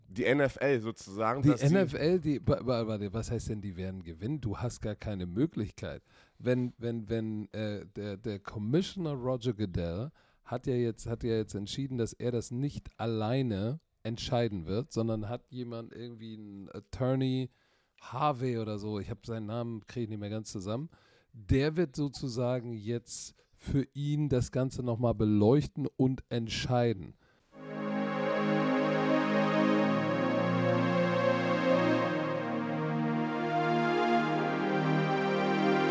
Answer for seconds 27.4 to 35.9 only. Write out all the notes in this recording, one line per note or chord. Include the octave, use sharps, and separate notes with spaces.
D#3 G#3 C4 C#5
D#4 D#5
A#2 F3 C4 C#5
C5
C#5
D#4 D#5
D#3 A#3
F4 F5
G#4 G#5
D#3 G3 C4 G4 G5
G4 G5
F4 F5